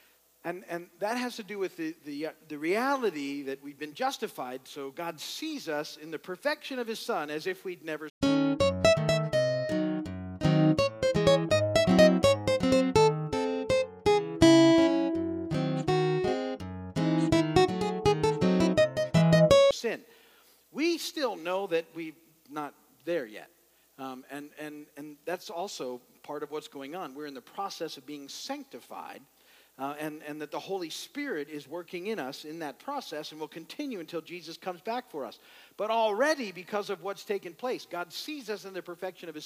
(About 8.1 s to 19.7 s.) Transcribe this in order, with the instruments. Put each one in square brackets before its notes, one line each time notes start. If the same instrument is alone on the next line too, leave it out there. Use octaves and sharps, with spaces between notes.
[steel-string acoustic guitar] D#3 A3 C#4 C#5
F#2 C#5
E5
D#3 A3
E5
C3 D#5
D#3 F#3
F#2
D#3 F#3 C4 D#4
A2 C#5
C5
E3 G#3
C#5
G#2 D#5
E5
F#3 C4 E4
D#5
G#2 C#5
C5
F#3 C4
C5
D#3 A4
G#3 C4 A4
F#2 C5
C#3 E3 G#4
C#3 E4
F#3 C#4
F#2
D#3 F#3 C4
D#3 F#4
G#3 C4
F#2
E3 G#3 C4 D#4
D#3 E4
F#4
F#3 A3
G#4
D#3 G#4
A4
F#3 C4 D#4
E4
C3 D#5
D#5
E3 G#3 E5
D#5
C#5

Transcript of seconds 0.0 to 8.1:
And, and that has to do with the, the, uh, the reality that we've been justified, so God sees us in the perfection of His Son as if we'd never